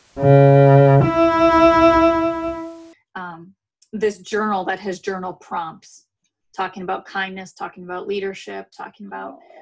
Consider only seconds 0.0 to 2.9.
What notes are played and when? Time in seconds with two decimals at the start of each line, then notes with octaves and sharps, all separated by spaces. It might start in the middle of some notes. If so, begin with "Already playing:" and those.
0.20 C#3
1.05 E4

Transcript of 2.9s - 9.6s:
um, this journal that has journal prompts talking about kindness, talking about leadership, talking about